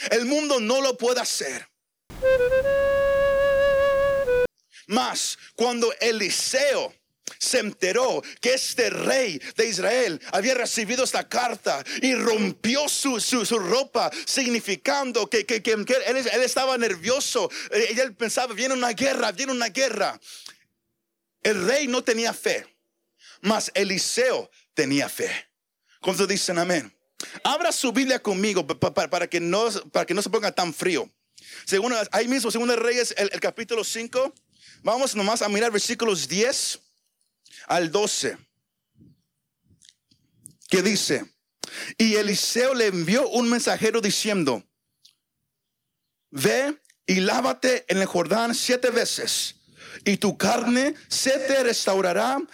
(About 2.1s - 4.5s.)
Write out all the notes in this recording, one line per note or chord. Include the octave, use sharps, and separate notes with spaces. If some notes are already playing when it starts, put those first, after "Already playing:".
C5
B4
C5
C#5
B4